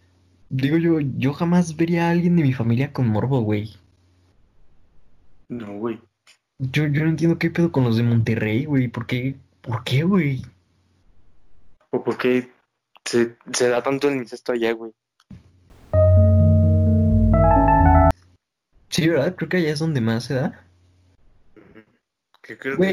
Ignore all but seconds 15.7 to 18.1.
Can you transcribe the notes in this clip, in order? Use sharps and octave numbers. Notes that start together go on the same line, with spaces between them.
F#2 D#5
A3
D#3
D#3
A3
G#1
D#3 E5
G#5
A5
C#4
A5
E2
F#5
E5